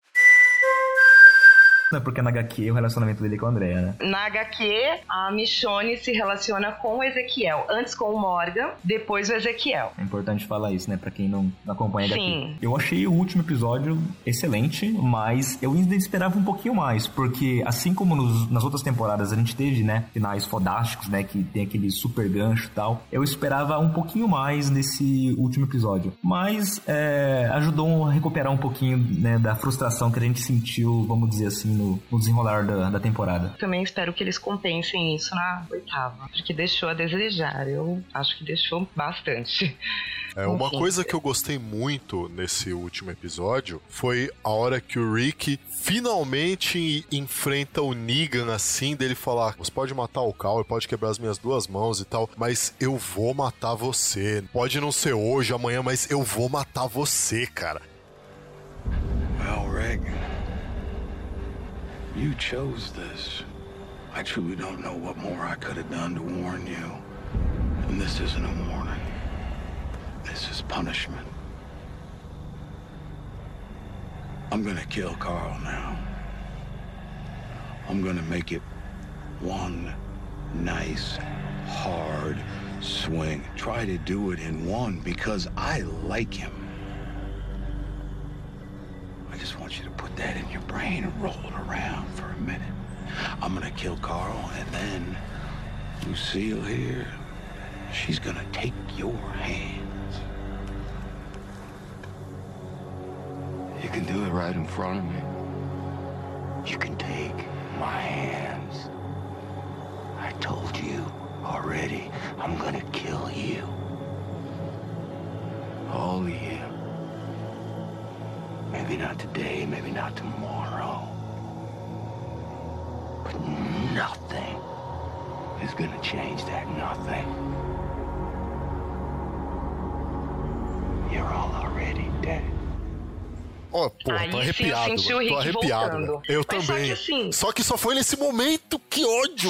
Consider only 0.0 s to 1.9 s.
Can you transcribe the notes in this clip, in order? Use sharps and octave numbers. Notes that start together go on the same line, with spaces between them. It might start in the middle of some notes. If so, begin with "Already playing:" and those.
B6
C5
G6